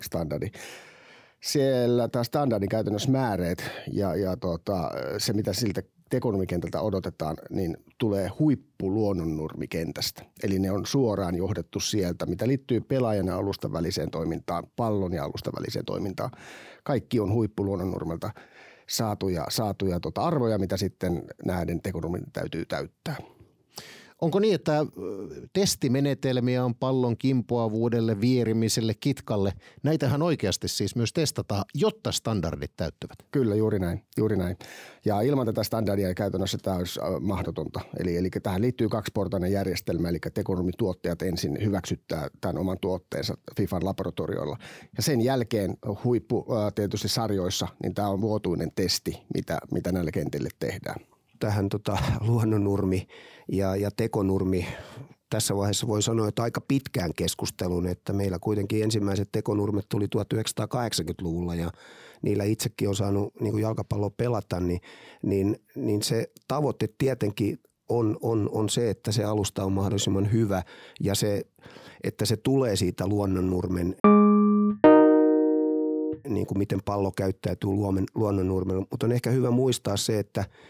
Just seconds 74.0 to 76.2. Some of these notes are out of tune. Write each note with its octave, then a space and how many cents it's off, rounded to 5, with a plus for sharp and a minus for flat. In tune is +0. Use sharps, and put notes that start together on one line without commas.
G#3 +0 D6 +0
D#4 -10 F#4 +0 A#4 +0